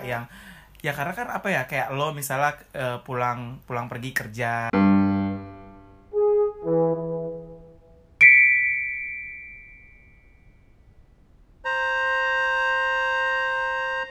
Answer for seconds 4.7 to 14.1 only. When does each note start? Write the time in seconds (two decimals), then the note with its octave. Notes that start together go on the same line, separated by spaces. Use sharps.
4.73 G2
6.14 G#4
6.64 E3
6.95 E3
8.21 B6 C#7 D7
11.65 C5 A#5